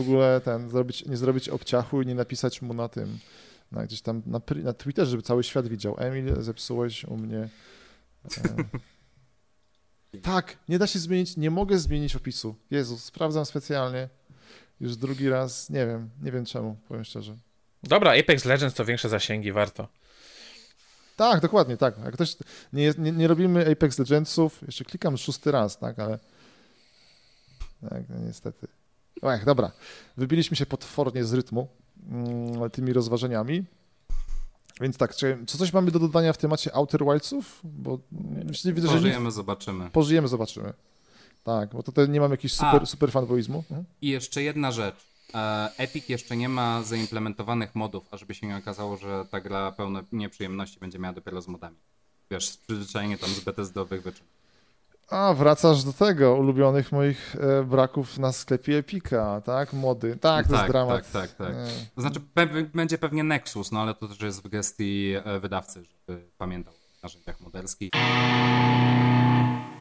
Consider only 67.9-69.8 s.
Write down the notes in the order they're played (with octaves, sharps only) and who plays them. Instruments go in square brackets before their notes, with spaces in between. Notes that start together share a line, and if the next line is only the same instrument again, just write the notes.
[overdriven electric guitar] B2 D#3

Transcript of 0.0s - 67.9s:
ogóle ten, zrobić, nie zrobić obciachu i nie napisać mu na tym, na gdzieś tam na, na Twitterze, żeby cały świat widział. Emil, zepsułeś u mnie. E, tak, nie da się zmienić, nie mogę zmienić opisu. Jezu, sprawdzam specjalnie. Już drugi raz, nie wiem, nie wiem czemu, powiem szczerze. Dobra, Apex Legends to większe zasięgi, warto. Tak, dokładnie, tak. Jak ktoś, nie, nie, nie robimy Apex Legendsów, jeszcze klikam szósty raz, tak, ale tak, no niestety. Ech, dobra, wybiliśmy się potwornie z rytmu mm, tymi rozważaniami. Więc tak, czy, czy coś mamy do dodania w temacie Outer Wildsów? Bo myślę, widzę, że nic, Pożyjemy, zobaczymy. pożyjemy, zobaczymy. Tak, bo tutaj nie mam jakiegoś super, A. super fanboizmu. Mhm. I jeszcze jedna rzecz. E, Epic jeszcze nie ma zaimplementowanych modów, ażeby się nie okazało, że ta gra pełne nieprzyjemności będzie miała dopiero z modami. Wiesz, przyzwyczajenie tam z Bethesdowych wyczyn. A, wracasz do tego, ulubionych moich e, braków na sklepie Epika, tak? Mody. Tak, to jest dramat. Tak, tak, tak. E, To znaczy, pe- będzie pewnie Nexus, no ale to też jest w gestii e, wydawcy, żeby pamiętał o narzędziach moderskich